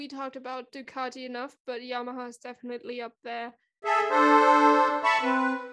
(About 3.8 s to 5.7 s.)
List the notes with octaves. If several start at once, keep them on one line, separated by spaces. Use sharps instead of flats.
G#4 A4 E5
D4 A4 C5
E5 A5 B5 C#6
C4 B4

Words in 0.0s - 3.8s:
We talked about Ducati enough, but Yamaha is definitely up there.